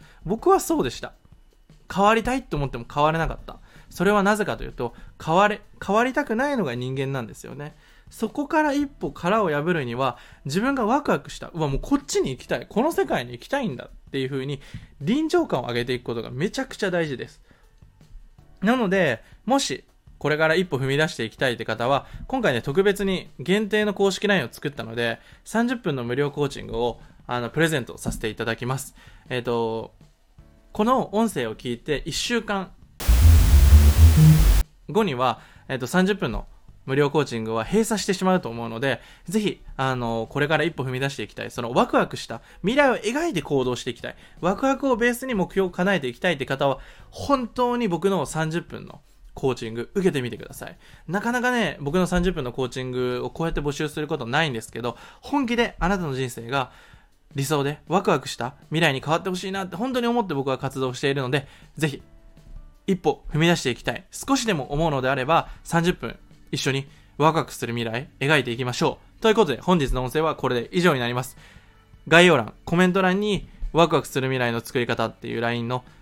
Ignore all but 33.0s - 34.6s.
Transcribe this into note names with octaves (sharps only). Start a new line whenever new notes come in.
A1
E2
G#1
C#2
D2
E2
D#3
G1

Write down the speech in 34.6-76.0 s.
後には、えっ、ー、と、30分の 無料コーチングは閉鎖してしまうと思うので、ぜひ、あの、これから一歩踏み出していきたい。そのワクワクした未来を描いて行動していきたい。ワクワクをベースに目標を叶えていきたいって方は、本当に僕の30分の コーチング受けてみてください。なかなかね、僕の30分のコーチングをこうやって募集することないんですけど、本気であなたの人生が 理想でワクワクした未来に変わってほしいなって本当に思って僕は活動しているので、ぜひ、一歩踏み出していきたい。少しでも思うのであれば、30分 一緒にワクワクする未来描いていきましょう。ということで、本日の音声はこれで以上になります。概要欄、コメント欄にワクワクする未来の作り方っていう LINE の